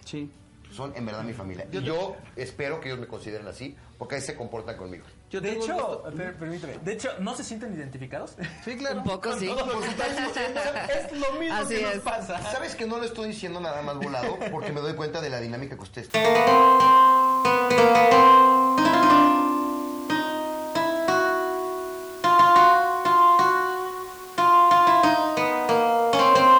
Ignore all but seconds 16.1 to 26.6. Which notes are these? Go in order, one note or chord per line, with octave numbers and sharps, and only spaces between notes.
A3
A#3
B3
C4
C4
B3
B3
A#3
B3
C4
D#4
E4
F4
D#4
D4
D#4
E4
F#4
F4
F4
F#4
F4
F#4
F4
F4
E4
D#4
B3
A#3
C#4
C4
C4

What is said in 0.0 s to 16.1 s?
Sí. Son en verdad mi familia. Yo y te- yo espero que ellos me consideren así, porque ahí se comportan conmigo. Yo de hecho, per- permíteme, de hecho, ¿no se sienten identificados? Sí, claro. Un poco, sí. Todo lo que es lo mismo Así que nos pasa. ¿Sabes que no lo estoy diciendo nada más volado? Porque me doy cuenta de la dinámica que ustedes